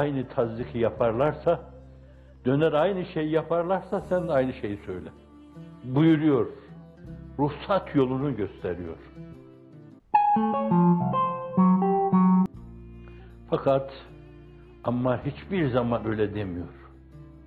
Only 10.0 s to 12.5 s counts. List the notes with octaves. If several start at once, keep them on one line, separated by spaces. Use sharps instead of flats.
G#5
A3
C#5
F3
C2
C5
F#3
G4
F#3